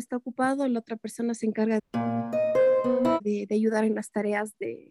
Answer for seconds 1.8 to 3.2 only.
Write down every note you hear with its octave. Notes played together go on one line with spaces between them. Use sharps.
A#2
D#5
C5
B3
E4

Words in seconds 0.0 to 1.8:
está ocupado, la otra persona se encarga